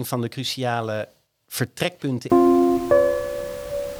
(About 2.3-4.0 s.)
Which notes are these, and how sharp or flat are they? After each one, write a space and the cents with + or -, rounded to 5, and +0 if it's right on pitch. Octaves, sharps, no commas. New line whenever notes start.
C4 +35 F4 +0
B4 +40 D5 -45